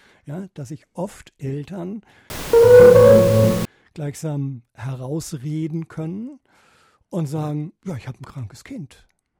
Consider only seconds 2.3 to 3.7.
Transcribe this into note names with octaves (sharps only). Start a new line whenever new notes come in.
A#4
A2 B4
F3 A3 C5
A2 C#5
F3 A3
A2
F3 A3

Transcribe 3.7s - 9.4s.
gleichsam herausreden können und sagen, ja, ich habe ein krankes Kind.